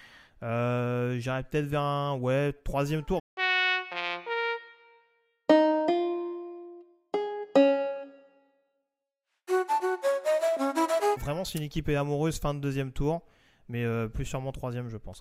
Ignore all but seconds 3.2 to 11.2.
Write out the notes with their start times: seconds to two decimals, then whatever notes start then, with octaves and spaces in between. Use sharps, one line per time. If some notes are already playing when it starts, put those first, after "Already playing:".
3.38 F#4
3.91 F3
4.26 A#4
5.49 D#4
5.88 F4
7.14 G#4
7.55 C#4
9.49 F#4
9.68 A5
9.81 F#4
10.03 C#5
10.25 D#5
10.41 E5
10.59 C#4
10.75 E4
10.89 E5
11.01 G#4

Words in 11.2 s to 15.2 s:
Vraiment, si une équipe est amoureuse, fin de deuxième tour, mais euh, plus sûrement troisième, je pense.